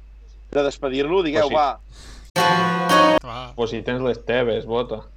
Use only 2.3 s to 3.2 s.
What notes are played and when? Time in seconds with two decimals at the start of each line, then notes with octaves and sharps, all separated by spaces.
2.36 F3 F#4 B4
2.89 D#4 F#4 C#5 D#5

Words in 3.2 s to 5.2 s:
Clar. Pues si tens les teves, vota.